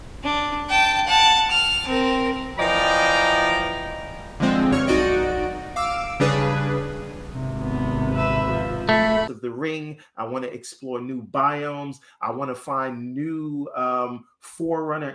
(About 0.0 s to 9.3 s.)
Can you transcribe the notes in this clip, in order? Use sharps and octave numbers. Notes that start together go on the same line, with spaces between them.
D4
G5 A5
F#5 A5
F6
C4 A#4
E3 F3 D5 D#5 G5 A#5
D3 F3 G#3 C4
G2 C#5 F6
B1 D#4 F#4 D5 D#5 D7
F5 D6 E6
C#3 G3 D4 G#4 B4
G#1 C3
B3
B4 E5
F3
A3 B5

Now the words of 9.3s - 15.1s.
of the ring. I want to explore new biomes. I want to find new um, forerunner